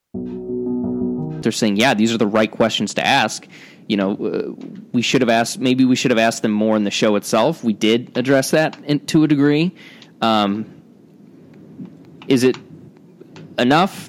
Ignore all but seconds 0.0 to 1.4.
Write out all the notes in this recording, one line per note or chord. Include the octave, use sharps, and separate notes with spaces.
B1
F#3
B2
B2
B1
B1
D#3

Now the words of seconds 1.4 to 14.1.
They're saying, "Yeah, these are the right questions to ask." You know, uh, we should have asked. Maybe we should have asked them more in the show itself. We did address that in, to a degree. Um, is it enough?